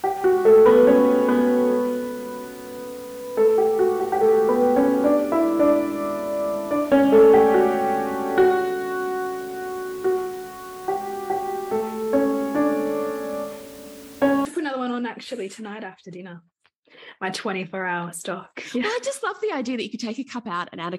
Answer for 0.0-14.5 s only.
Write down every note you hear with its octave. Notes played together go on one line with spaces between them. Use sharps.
G4
F#4
A3 A4
B3 B4
C#4 C#5
B3 B4
A3 A4
G4
F#4
G4
G4
A3 A4
B3 B4
C#4 C#5
D4 D5
E4 E5
D4 D5
D4 D5
C#4 C#5
A3 A4
G4
F#4
F#4
F#4
G4
G4
A3 A4
C#4 C#5
D4 D5
C#4 C#5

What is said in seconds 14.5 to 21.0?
to put another one on actually tonight after dinner. My 24 hour stock. Yeah. Well, I just love the idea that you could take a cup out and add a